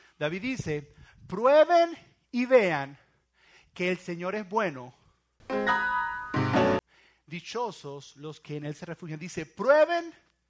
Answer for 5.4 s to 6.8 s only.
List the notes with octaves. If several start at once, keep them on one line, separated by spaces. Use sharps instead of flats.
G#3 C4
A#5 B5 D#6 F#6 G#6 A#6
G#2 C3
G2 B2 F#3 A3 C#4 D4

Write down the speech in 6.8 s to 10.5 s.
Dichosos los que en Él se refugian. Dice, prueben